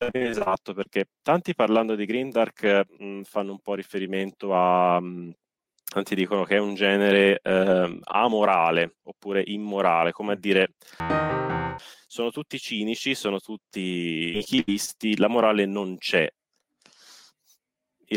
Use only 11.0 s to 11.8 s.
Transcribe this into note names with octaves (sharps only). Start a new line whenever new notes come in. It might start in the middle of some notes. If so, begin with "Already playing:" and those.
Already playing: E2
D#3 D#5
C3
E2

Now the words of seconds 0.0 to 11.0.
termine esatto, perché tanti parlando di Grindark mh, fanno un po' riferimento a... Mh, tanti dicono che è un genere eh, amorale oppure immorale, come a dire